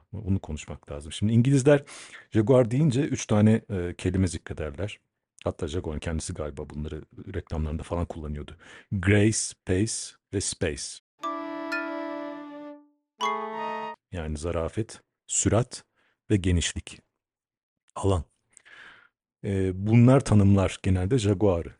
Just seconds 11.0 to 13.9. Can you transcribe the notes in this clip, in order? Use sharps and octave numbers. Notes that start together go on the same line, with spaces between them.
D4 E4 D5 D6
F6 A6 D#7
A3 G#4 B5 C#6 C7
D#5 A#5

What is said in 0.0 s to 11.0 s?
Bunu konuşmak lazım. Şimdi İngilizler Jaguar deyince üç tane e, kelime zikrederler. Hatta Jaguar'ın kendisi galiba bunları reklamlarında falan kullanıyordu. Grace, pace ve space.